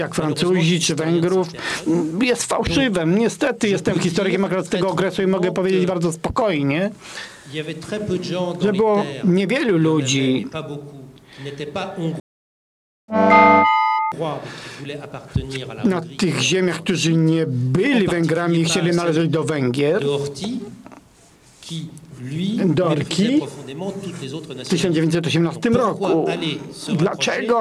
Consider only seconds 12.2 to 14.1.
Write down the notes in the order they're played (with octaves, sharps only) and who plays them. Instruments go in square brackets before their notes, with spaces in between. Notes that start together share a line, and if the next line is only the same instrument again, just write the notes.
[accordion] G2 A3
[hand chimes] A5 D#6 C7
[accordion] B5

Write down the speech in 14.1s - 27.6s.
na tych ziemiach, którzy nie byli Węgrami i chcieli należeć do Węgier, Dorki w 1918 roku. Dlaczego